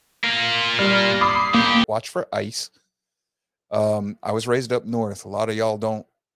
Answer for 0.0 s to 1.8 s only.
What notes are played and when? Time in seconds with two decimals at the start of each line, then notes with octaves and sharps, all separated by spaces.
0.24 A#3 F4
0.79 G3 F6
1.21 B5 D6 D#6 C7
1.54 A#2 A#3 G4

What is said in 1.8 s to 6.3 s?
Watch for ice. Um, I was raised up north. A lot of y'all don't